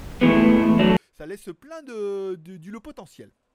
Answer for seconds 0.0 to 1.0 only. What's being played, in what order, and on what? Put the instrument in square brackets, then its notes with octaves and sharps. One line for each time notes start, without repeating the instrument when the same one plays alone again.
[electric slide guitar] A2 E3 G#3 B3 [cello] A3
[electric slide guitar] F#3 A3 D4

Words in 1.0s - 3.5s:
ça laisse plein de, du potentiel.